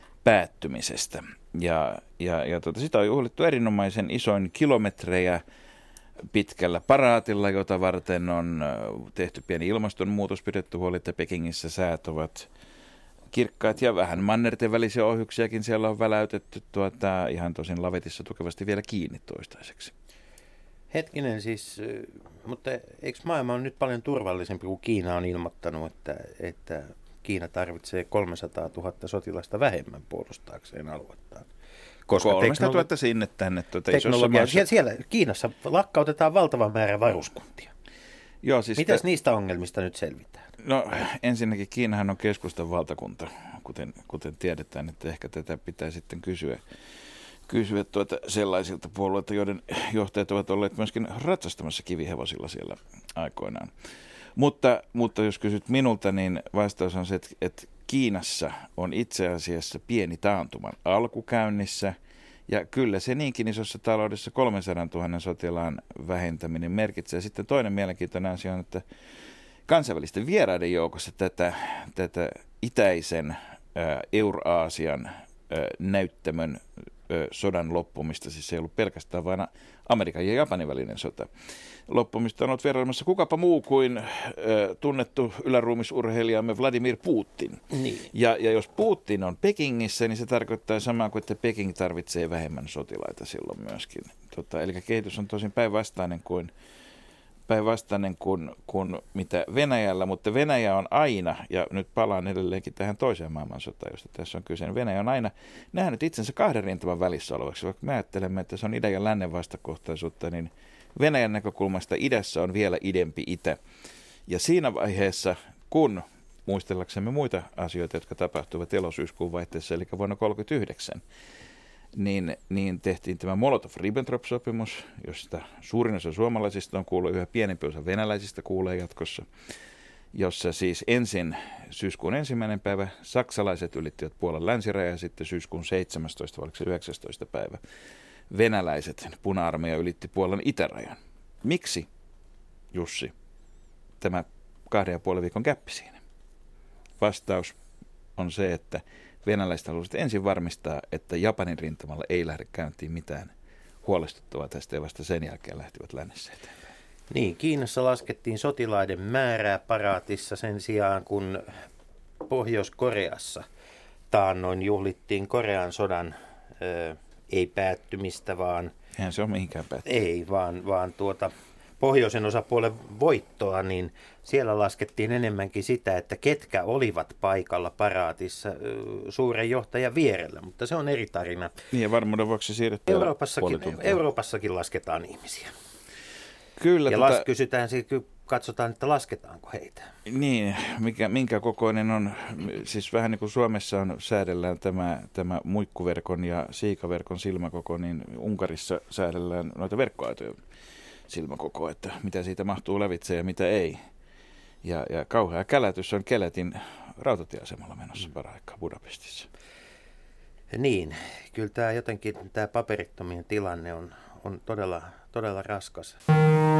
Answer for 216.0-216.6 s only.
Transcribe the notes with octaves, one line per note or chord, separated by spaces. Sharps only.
D#3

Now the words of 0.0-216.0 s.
päättymisestä. Ja, ja, ja tuota, sitä on juhlittu erinomaisen isoin kilometrejä pitkällä paraatilla, jota varten on ö, tehty pieni ilmastonmuutos, pidetty huoli, että Pekingissä säät ovat kirkkaat ja vähän mannerten välisiä ohjuksiakin siellä on väläytetty tuota, ihan tosin lavetissa tukevasti vielä kiinni toistaiseksi. Hetkinen siis, mutta eikö maailma on nyt paljon turvallisempi, kun Kiina on ilmoittanut, että, että Kiina tarvitsee 300 000 sotilasta vähemmän puolustaakseen aluettaan. Koska 300 000 teknolo- sinne tänne. Tuota, teknologia, siellä, siellä Kiinassa lakkautetaan valtava määrä varuskuntia. Joo, siis Mitäs tä- niistä ongelmista nyt selvitään? No ensinnäkin Kiinahan on keskustan valtakunta, kuten, kuten tiedetään, että ehkä tätä pitää sitten kysyä, kysyä tuota sellaisilta puolueilta, joiden johtajat ovat olleet myöskin ratsastamassa kivihevosilla siellä aikoinaan. Mutta, mutta jos kysyt minulta, niin vastaus on se, että, että Kiinassa on itse asiassa pieni taantuman alkukäynnissä. Ja kyllä se niinkin isossa taloudessa 300 000 sotilaan vähentäminen merkitsee. Sitten toinen mielenkiintoinen asia on, että kansainvälisten vieraiden joukossa tätä, tätä itäisen Euraasian näyttämön sodan loppumista, siis se ei ollut pelkästään vain Amerikan ja Japanin välinen sota. Loppumista on ollut kukapa muu kuin ä, tunnettu yläruumisurheilijamme Vladimir Putin. Niin. Ja, ja jos Putin on Pekingissä, niin se tarkoittaa samaa kuin, että Peking tarvitsee vähemmän sotilaita silloin myöskin. Tota, eli kehitys on tosin päinvastainen kuin, päinvastainen kuin, kuin mitä Venäjällä, mutta Venäjä on aina, ja nyt palaan edelleenkin tähän toiseen maailmansotaan, josta tässä on kyse, niin Venäjä on aina nähnyt itsensä kahden rintaman välissä olevaksi, vaikka me ajattelemme, että se on idän ja lännen vastakohtaisuutta, niin Venäjän näkökulmasta idässä on vielä idempi itä. Ja siinä vaiheessa, kun muistellaksemme muita asioita, jotka tapahtuivat elosyyskuun vaihteessa, eli vuonna 1939, niin, niin tehtiin tämä Molotov-Ribbentrop-sopimus, josta suurin osa suomalaisista on kuullut, yhä pienempi osa venäläisistä kuulee jatkossa, jossa siis ensin syyskuun ensimmäinen päivä saksalaiset ylittivät Puolan länsiraja ja sitten syyskuun 17, vai oliko se 19 päivä, venäläiset puna-armeija ylitti Puolan itärajan. Miksi, Jussi, tämä kahden ja puolen viikon käppi siinä? Vastaus on se, että venäläiset halusivat ensin varmistaa, että Japanin rintamalla ei lähde käyntiin mitään huolestuttavaa tästä ja vasta sen jälkeen lähtivät lännessä eteenpäin. Niin, Kiinassa laskettiin sotilaiden määrää paraatissa sen sijaan, kun Pohjois-Koreassa taannoin juhlittiin Korean sodan ei päättymistä, vaan Eihän se ole mihinkään päättynyt. ei, vaan, vaan tuota pohjoisen osapuolen voittoa, niin siellä laskettiin enemmänkin sitä, että ketkä olivat paikalla paraatissa suuren johtajan vierellä, mutta se on eri tarina. Niin ja varmuuden vuoksi siirretään Euroopassakin. Euroopassakin lasketaan ihmisiä. Kyllä, Ja tota, las, kysytään, siis katsotaan, että lasketaanko heitä. Niin, mikä, minkä kokoinen on, siis vähän niin kuin Suomessa on säädellään tämä, tämä muikkuverkon ja siikaverkon silmäkoko, niin Unkarissa säädellään noita verkkoaitoja silmäkoko, että mitä siitä mahtuu lävitse ja mitä ei. Ja, ja kauhea kälätys on Keletin rautatieasemalla menossa mm. paraikaa Budapestissa. Niin, kyllä tämä jotenkin, tämä paperittomien tilanne on, on todella, todella raskas.